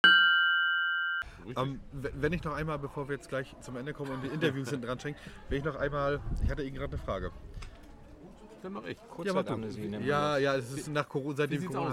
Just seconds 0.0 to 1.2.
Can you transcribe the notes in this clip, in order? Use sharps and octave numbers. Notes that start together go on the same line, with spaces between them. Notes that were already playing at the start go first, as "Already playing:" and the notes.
F6 G6 F#7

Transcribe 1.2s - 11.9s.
Ähm, wenn ich noch einmal, bevor wir jetzt gleich zum Ende kommen und die Interviews hinten dran schenken, will ich noch einmal, ich hatte eben gerade eine Frage. Dann mach ich. Ja, mach du. Kurzzeitamnesie Ja, das. ja, es ist nach Corona, seitdem Corona aus?